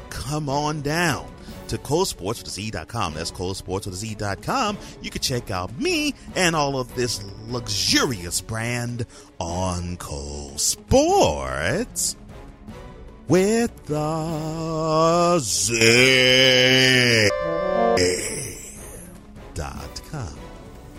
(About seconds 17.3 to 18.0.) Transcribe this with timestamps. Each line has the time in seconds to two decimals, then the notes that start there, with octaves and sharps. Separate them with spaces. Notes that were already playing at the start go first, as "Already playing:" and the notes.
Already playing: C5 D5
17.41 E3
17.57 F#3
17.74 A#3